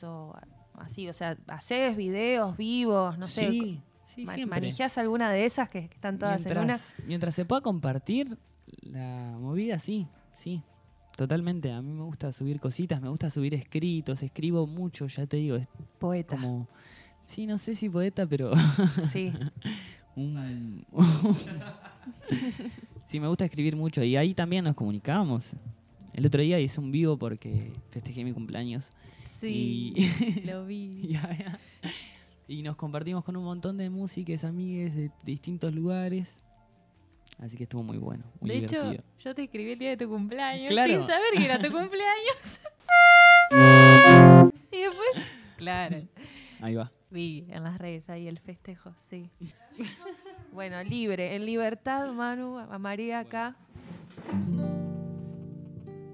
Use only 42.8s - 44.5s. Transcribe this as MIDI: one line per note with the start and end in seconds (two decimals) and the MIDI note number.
42.91 43.45 77
43.53 43.95 48
43.53 44.32 73
44.06 44.41 48
44.06 44.41 53
44.06 44.41 65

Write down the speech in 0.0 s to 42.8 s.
o así, o sea, ¿haces videos vivos? No sé. Sí, sí, ma- siempre. ¿Manejás alguna de esas que, que están todas en una? mientras, se pueda compartir la movida, sí, sí. Totalmente. A mí me gusta subir cositas, me gusta subir escritos, escribo mucho, ya te digo. Es Poeta. Como, sí, no sé si poeta, pero. Sí. un- sí, me gusta escribir mucho. Y ahí también nos comunicamos. El otro día hice un vivo porque festejé mi cumpleaños. Sí, Y- lo vi. Ya, ya. Y nos compartimos con un montón de músicas, amigues de distintos lugares. Así que estuvo muy bueno, muy de divertido. hecho, yo te escribí el día de tu cumpleaños Claro. sin saber que era tu cumpleaños.